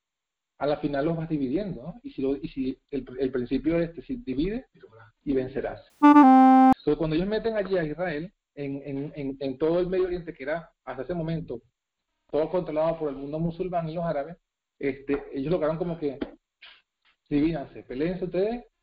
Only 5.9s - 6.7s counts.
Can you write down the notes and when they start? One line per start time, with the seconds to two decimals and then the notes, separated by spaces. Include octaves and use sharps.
6.03 D4
6.14 D4
6.23 C4